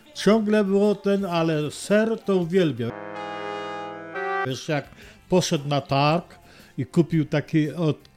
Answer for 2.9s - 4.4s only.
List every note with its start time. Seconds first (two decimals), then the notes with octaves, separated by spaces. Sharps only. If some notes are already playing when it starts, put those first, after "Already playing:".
Already playing: G#2 E3
3.16 G#4
4.14 F#3 G4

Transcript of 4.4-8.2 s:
Jeszcze jak poszedł na targ i kupił taki, od,